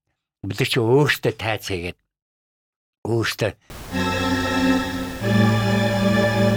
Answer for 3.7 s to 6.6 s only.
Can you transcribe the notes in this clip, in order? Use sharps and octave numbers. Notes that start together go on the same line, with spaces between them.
F#2 C4 A5 E6 G#6 A#6
A2 G3 D5 G#5 A6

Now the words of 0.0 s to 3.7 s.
бид нар чи өөртөө тайц хийгээд өөртөө